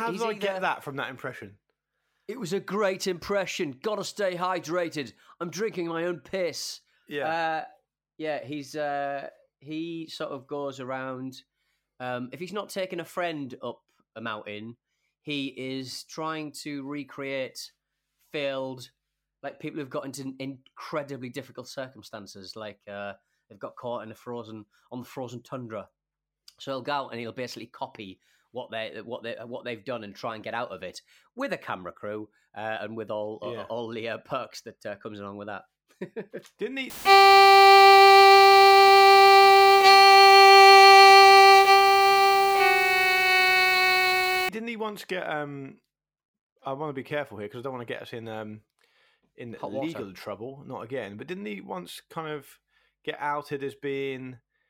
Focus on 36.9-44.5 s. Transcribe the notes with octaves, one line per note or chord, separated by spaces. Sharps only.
G4
G4
G4
F#4